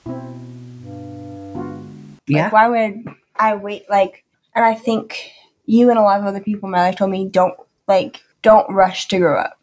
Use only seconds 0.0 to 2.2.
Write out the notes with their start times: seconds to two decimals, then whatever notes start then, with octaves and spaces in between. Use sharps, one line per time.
0.06 B2 C4 E4
0.76 G2
1.55 D3 G#3 B3 F4 F#4